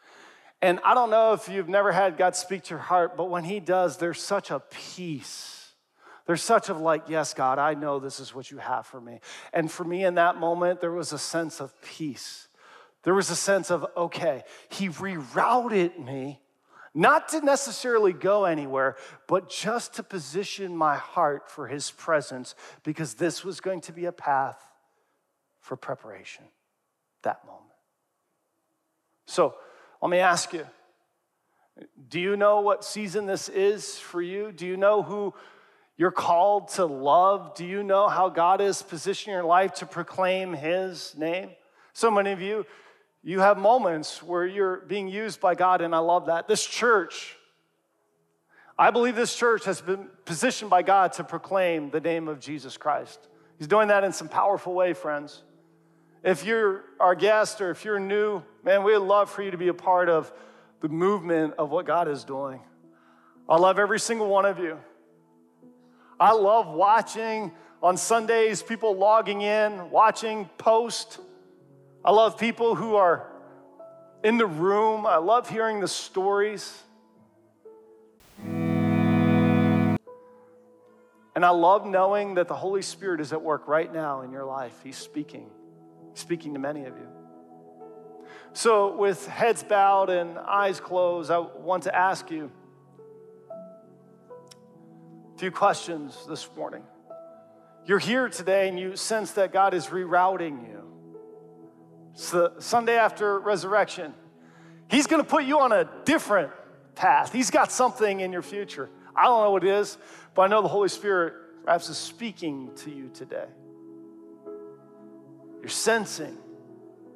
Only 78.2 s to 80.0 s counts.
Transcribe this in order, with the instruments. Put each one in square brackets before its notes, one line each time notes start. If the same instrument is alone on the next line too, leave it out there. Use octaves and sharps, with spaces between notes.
[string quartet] G#2 E3 B3